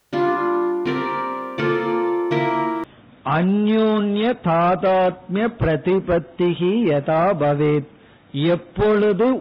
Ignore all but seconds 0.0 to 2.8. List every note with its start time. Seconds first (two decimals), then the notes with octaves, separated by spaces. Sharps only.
0.13 G3 D4 F4
0.85 C4 G4 A#4 D5
1.58 A#3 F4 A4 D5
2.31 A#3 E4 A#4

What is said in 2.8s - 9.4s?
அந்யோன்ய தாதாத்மிய பிரதிபத்திகி யதா பவேத். எப்பொழுது